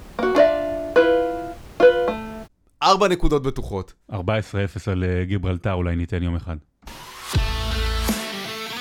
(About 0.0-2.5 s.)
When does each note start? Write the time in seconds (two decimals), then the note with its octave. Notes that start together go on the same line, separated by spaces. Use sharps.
0.19 A#3 F#4
0.35 D4 F4 D5 E5
0.96 E4 F4 B4
1.80 F4 B4
2.08 A3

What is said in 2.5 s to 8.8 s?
ארבע נקודות בטוחות. 14-0 על אה, גיברלטר אולי ניתן יום אחד.